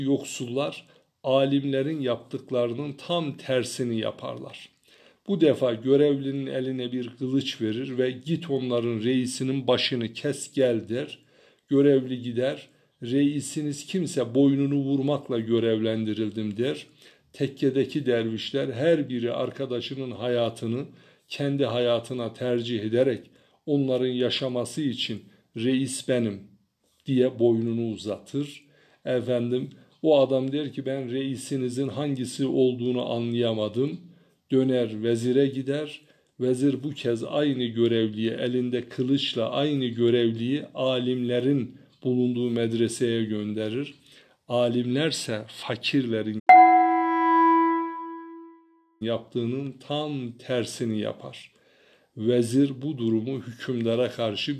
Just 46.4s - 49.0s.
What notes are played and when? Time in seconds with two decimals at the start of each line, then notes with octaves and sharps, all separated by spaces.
46.49 E4 F#5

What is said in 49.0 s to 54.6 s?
yaptığının tam tersini yapar vezir bu durumu hükümdara karşı